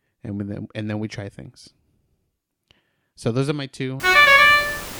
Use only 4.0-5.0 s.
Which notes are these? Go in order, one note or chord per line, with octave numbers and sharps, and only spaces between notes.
F#4
D5
C#5
D5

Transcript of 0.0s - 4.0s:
and then and then we try things. So those are my two.